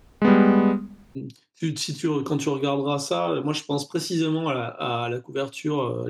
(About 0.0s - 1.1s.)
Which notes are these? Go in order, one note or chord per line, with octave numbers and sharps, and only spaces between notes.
G3 G#3 B3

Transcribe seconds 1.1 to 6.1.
si tu, quand tu regarderas ça, moi je pense précisément à la, couverture, euh, à